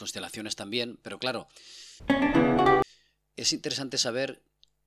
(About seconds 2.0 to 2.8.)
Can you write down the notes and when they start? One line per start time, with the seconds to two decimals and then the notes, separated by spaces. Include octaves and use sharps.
2.10 C#4
2.22 D4
2.34 E2 C#3 E3 B3 E4
2.59 F#4
2.66 G4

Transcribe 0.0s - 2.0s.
constelaciones también, pero claro,